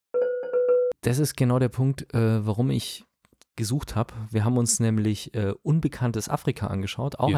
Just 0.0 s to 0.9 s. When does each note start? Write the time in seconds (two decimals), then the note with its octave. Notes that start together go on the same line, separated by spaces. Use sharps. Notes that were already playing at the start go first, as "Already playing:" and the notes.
0.14 B4
0.22 C5
0.43 C5
0.53 B4
0.68 B4